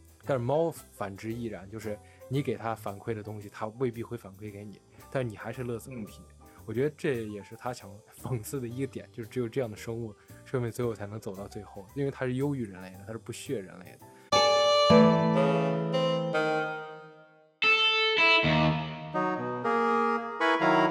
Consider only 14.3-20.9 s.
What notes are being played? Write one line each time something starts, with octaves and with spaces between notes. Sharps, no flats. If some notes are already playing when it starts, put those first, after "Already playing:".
A4 D5 G#5
E3 A3
C#3
C4
D#3
A4
E4
D#2
F#3 D#4
B2
A#3 G#4 A#4
E4 A#4 B4 G#5 B5 C#6
D#3 F#3 E4 F5 A#5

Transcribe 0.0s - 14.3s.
但是猫反之亦然，就是你给它反馈的东西，它未必会反馈给你，但是你还是乐此不疲。我觉得这也是他想讽刺的一个点，就是只有这样的生物，生命最后才能走到最后，因为它是优于人类的，它是不屑人类的。